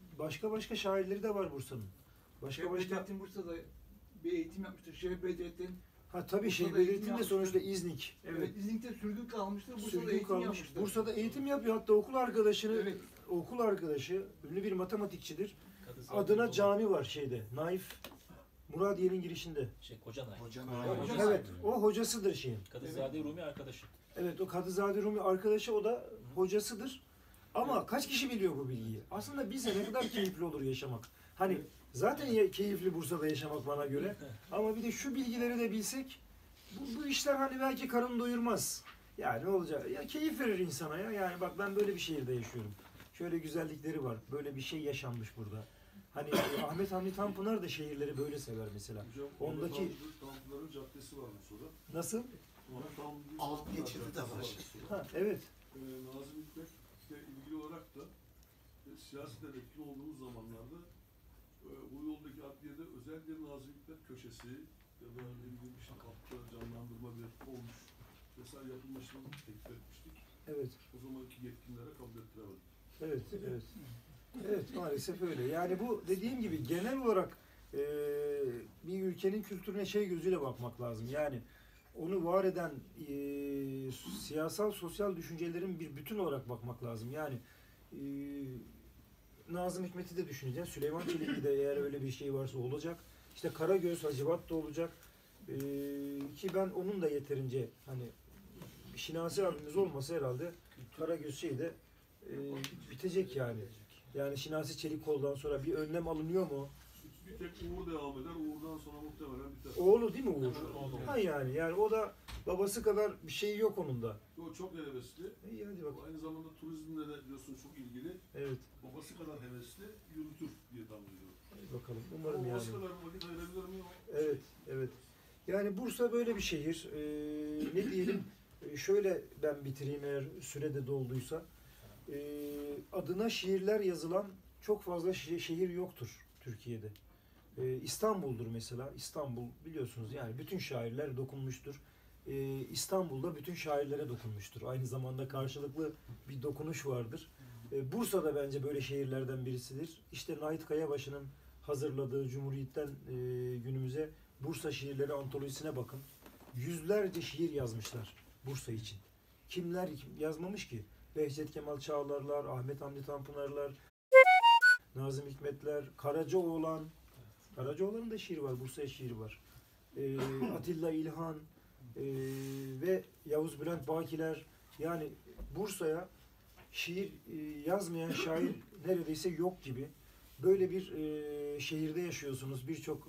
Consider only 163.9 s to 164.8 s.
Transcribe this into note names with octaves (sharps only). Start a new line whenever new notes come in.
C5
F#5
A#5
F#6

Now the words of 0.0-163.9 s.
başka başka şairleri de var Bursa'nın. Başka başka Bedrettin Bursa'da bir eğitim yapmıştır. Şerif Bedrettin. Ha tabii şey eğitim belirtildi yapmıştır. sonuçta İznik. Evet. Evet. İznik'te sürgün kalmıştır. Bursa'da Sürgün eğitim kalmış. yapmıştır. Bursa'da eğitim yapıyor. Hatta okul arkadaşını, Evet. okul arkadaşı, ünlü bir matematikçidir. Adına Rumi- cami var şeyde. Naif Muradiye'nin girişinde. Şey, Kocanay. Hocanın Ha, ayrı- hocası. Evet, o hocasıdır şeyin. Kadızade Rumi arkadaşı. Evet, o Kadızade Rumi arkadaşı o da hocasıdır. Ama kaç kişi biliyor bu bilgiyi? Aslında bize ne kadar keyifli olur yaşamak. Hani zaten keyifli Bursa'da yaşamak bana göre. Ama bir de şu bilgileri de bilsek bu, bu işler hani belki karın doyurmaz. Yani ne olacak? Ya keyif verir insana ya. Yani bak ben böyle bir şehirde yaşıyorum. Şöyle güzellikleri var. Böyle bir şey yaşanmış burada. Hani e, Ahmet Hamdi Tanpınar da şehirleri böyle sever mesela. Hocam, Ondaki-. Tanrıların Caddesi var Bursa'da. Nasıl? Ona tam bir Alt geçidi de var. Ha, evet. Ee, Nazım Hikmet'le ilgili olarak da e, siyasetle etkin olduğumuz zamanlarda e, bu yoldaki adliyede özellikle Nazım Hikmet köşesi ya da ne bileyim işte kapta canlandırma bir olmuş vesaire yapılmasını teklif etmiştik. Evet. O zamanki yetkililere kabul ettiremedik. Evet, evet. Evet maalesef öyle. Yani bu dediğim gibi genel olarak e, bir ülkenin kültürüne şey gözüyle bakmak lazım. Yani onu var eden e, siyasal sosyal düşüncelerin bir bütün olarak bakmak lazım. Yani e, Nazım Hikmet'i de düşüneceksin. Süleyman Çelik'i de eğer öyle bir şey varsa olacak. İşte Karagöz, Hacivat da olacak. E, ki ben onun da yeterince hani Şinasi abimiz olmasa herhalde Karagöz şey de e, bitecek yani. Yani Şinasi Çelikkol'dan sonra bir önlem alınıyor mu? Bir tek Uğur devam eder. Uğur'dan sonra muhtemelen biter. Oğlu değil mi Uğur? Oğlu. Ha yani yani o da babası kadar bir şey yok onun da. O çok hevesli. İyi hadi bak. Aynı zamanda turizmle de biliyorsun çok ilgili. Evet. Babası kadar hevesli yürütür diye tahmin ediyorum. hadi Bakalım. Umarım Ama yani. babası kadar vakit ayırabilir miyim? Evet, evet. Yani Bursa böyle bir şehir. Ee, ne diyelim? Ee, şöyle ben bitireyim eğer sürede dolduysa. Ee, adına şiirler yazılan çok fazla şe- şehir yoktur Türkiye'de. Ee, İstanbul'dur mesela. İstanbul biliyorsunuz yani bütün şairler dokunmuştur. Ee, İstanbul'da bütün şairlere dokunmuştur. Aynı zamanda karşılıklı bir dokunuş vardır. Ee, Bursa'da bence böyle şehirlerden birisidir. İşte Nait Kayabaşı'nın hazırladığı Cumhuriyet'ten e, günümüze Bursa şiirleri antolojisine bakın. Yüzlerce şiir yazmışlar Bursa için. Kimler yazmamış ki? Behçet Kemal Çağlarlar, Ahmet Hamdi Tanpınarlar,